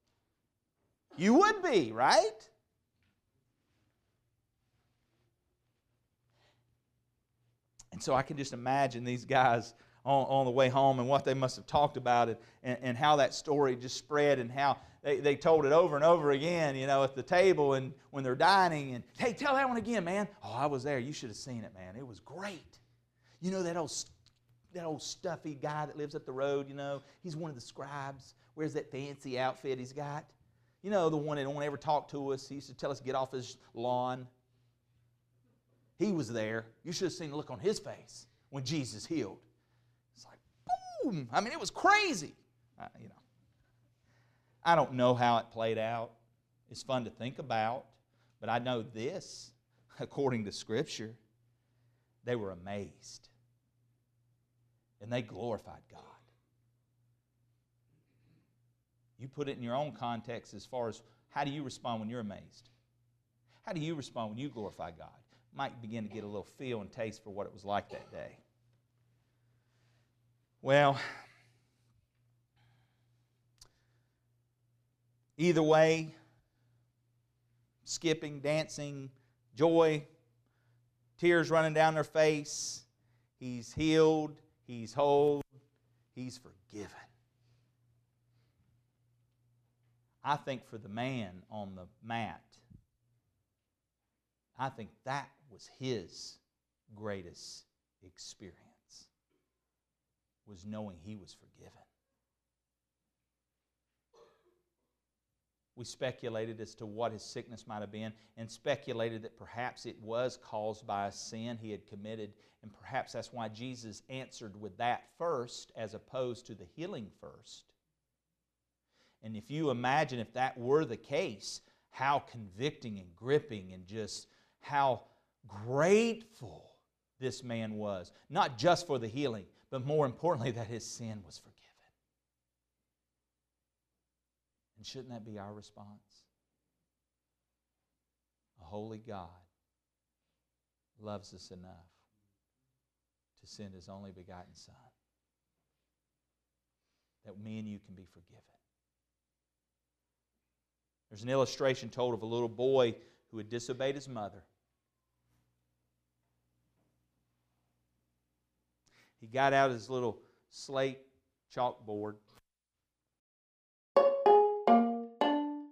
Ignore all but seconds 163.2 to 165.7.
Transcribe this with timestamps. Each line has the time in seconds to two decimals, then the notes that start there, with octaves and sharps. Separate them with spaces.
163.96 C#5
164.26 G#4
164.67 A#3
165.21 D4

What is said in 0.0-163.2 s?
You would be, right? And so I can just imagine these guys on, on the way home and what they must have talked about it and, and how that story just spread and how they, they told it over and over again, you know, at the table and when they're dining. And hey, tell that one again, man. Oh, I was there. You should have seen it, man. It was great. You know that old that old stuffy guy that lives up the road, you know, he's one of the scribes. Wears that fancy outfit he's got. You know, the one that won't ever talk to us. He used to tell us to get off his lawn. He was there. You should have seen the look on his face when Jesus healed. It's like, boom. I mean, it was crazy. Uh, you know, I don't know how it played out. It's fun to think about, but I know this, according to Scripture, they were amazed and they glorified God. You put it in your own context as far as how do you respond when you're amazed? How do you respond when you glorify God? Might begin to get a little feel and taste for what it was like that day. Well, either way, skipping, dancing, joy, tears running down their face, he's healed, he's whole, he's forgiven. I think for the man on the mat, I think that was his greatest experience was knowing he was forgiven. We speculated as to what his sickness might have been and speculated that perhaps it was caused by a sin he had committed, and perhaps that's why Jesus answered with that first as opposed to the healing first. And if you imagine if that were the case, how convicting and gripping and just how grateful this man was, not just for the healing, but more importantly, that his sin was forgiven. And shouldn't that be our response? A holy God loves us enough to send his only begotten Son that me and you can be forgiven. There's an illustration told of a little boy who had disobeyed his mother. He got out his little slate chalkboard